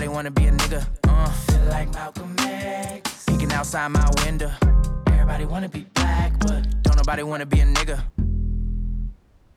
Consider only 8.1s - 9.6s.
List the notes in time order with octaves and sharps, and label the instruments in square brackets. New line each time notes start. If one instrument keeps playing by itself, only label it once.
[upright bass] E1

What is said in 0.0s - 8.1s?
nobody wanna be a nigga. Uh, feel like Malcolm X. Peeking outside my window. Everybody wanna be black, but don't nobody wanna be a nigga.